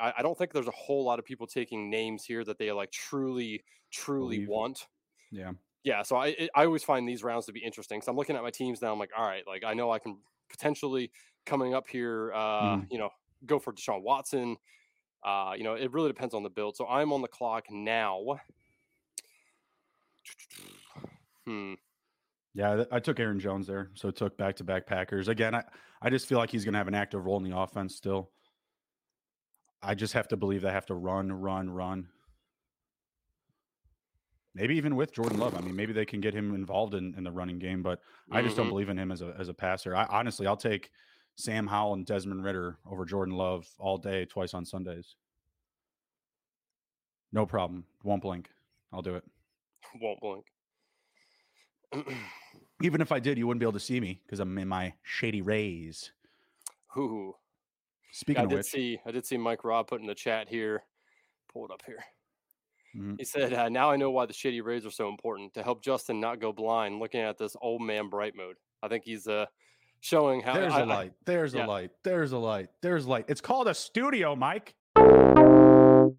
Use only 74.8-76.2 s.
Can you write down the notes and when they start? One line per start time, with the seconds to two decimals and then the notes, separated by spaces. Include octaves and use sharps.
74.96 C2 A4
75.36 C3 D#4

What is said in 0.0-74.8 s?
I, I don't think there's a whole lot of people taking names here that they like truly, truly Believe. want yeah. Yeah, so I I always find these rounds to be interesting. So I'm looking at my teams now. I'm like, all right, like I know I can potentially coming up here, uh, Mm. you know, go for Deshaun Watson. Uh, you know, it really depends on the build. So I'm on the clock now. Hmm. Yeah, I took Aaron Jones there, so took back to back Packers again. I I just feel like he's going to have an active role in the offense still. I just have to believe they have to run, run, run. Maybe even with Jordan Love. I mean, maybe they can get him involved in, in the running game, but I just don't Mhm. believe in him as a as a passer. I honestly, I'll take Sam Howell and Desmond Ridder over Jordan Love all day, twice on Sundays. No problem. Won't blink. I'll do it. won't blink. Even if I did, you wouldn't be able to see me because I'm in my shady rays. Ooh. Speaking I of did which, see I did see Mike Robb put in the chat here. Pull it up here. Mhm. He said, uh, "Now I know why the shady rays are so important to help Justin not go blind looking at this old man bright mode." I think he's uh showing how There's I- a light. There's yeah. a light. There's a light. There's light. It's called a studio, Mike.